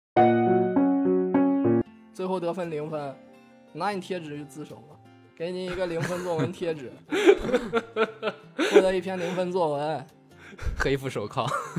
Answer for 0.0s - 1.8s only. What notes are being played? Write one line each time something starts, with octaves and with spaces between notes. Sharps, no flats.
A#2 D#5 F#5
F#3
C#4
F#3
C#4
A#2